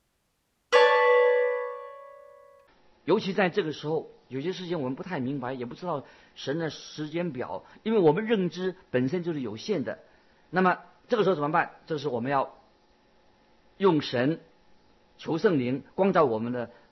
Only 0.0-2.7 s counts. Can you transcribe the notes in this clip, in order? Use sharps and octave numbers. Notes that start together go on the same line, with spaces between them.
B4 C#5 D5 A5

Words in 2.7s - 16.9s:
尤其在这个时候，有些事情我们不太明白，也不知道神的时间表，因为我们认知本身就是有限的。那么这个时候怎么办？这是我们要用神求圣灵光照我们的，